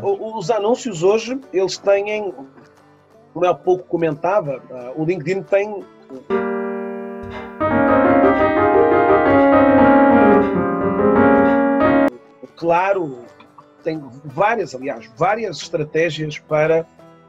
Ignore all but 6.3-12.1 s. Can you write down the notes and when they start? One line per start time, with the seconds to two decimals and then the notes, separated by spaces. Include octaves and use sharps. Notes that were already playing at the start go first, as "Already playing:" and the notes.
Already playing: G3 A#3
7.60 D#4
7.71 A#3 C#4
7.88 C4 D#4
8.05 C#4 F4
8.23 D#4 G4
8.39 D#4 G4
8.57 F4 G#4
8.74 G4 A#4
8.91 F4 G#4
9.08 D#4 G4
9.26 C#4 F4
9.52 C4 D#4
9.68 C4
9.78 A#3 C#4
10.11 A#3
10.21 G#3
10.29 G3
10.55 F3
10.81 G3
10.98 G#3 C4
11.15 A#3 C#4
11.80 D#4
11.85 C#4 F4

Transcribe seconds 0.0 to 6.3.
Olha, os anúncios hoje, eles têm, como eu há pouco comentava, ah, o LinkedIn tem,